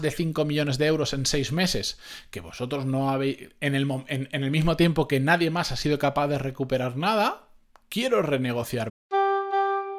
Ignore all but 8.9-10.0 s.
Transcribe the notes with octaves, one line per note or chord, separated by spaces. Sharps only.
G4
G4